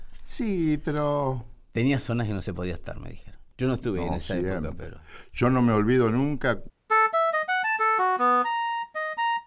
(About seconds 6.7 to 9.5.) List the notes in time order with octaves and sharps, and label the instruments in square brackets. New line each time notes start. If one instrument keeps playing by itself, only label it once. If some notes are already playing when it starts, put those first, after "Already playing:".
[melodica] A4
E5
D#5
F#5
A5
A4
F#4
B3
A#5
D#5
A#5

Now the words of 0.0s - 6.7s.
Sí, pero Tenía zonas que no se podía estar, me dijeron. Yo no estuve en esa siempre. época, pero... yo no me olvido nunca.